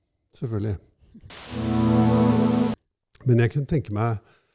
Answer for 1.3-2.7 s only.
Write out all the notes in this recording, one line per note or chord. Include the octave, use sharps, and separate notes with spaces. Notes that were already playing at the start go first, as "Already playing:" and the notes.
E2 A#2 A3 B3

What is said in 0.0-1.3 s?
Selvfølgelig.